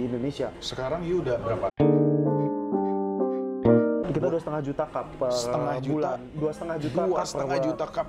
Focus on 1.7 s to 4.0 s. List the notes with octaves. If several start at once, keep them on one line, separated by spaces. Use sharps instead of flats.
D3 A#3 D#4 G#4
G#3 D4 G#4 C5
G3 D4 G4
C4 G4 C5
A#2 A#3 D#4 A#4 D5